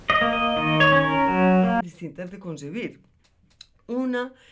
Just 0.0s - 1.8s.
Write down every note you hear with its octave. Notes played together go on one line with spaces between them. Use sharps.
D#5
A#3
D#5
D#3 D#5
C#5
C#4
A#4
F#3
A#3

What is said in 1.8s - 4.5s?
distintas de concebir. Una,